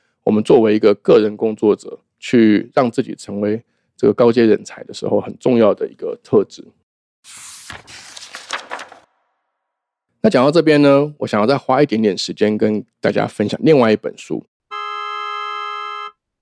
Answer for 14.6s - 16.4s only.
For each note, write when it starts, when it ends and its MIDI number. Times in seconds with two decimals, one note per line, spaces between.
14.71 16.07 68
14.71 16.07 84
14.71 16.07 88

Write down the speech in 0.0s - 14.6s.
我们作为一个个人工作者，去让自己成为这个高阶人才的时候，很重要的一个特质。那讲到这边呢，我想要再花一点点时间跟大家分享另外一本书。